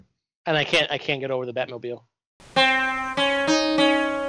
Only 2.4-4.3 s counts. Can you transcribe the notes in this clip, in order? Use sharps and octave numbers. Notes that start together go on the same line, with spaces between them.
C4
C#4
D#4
C#4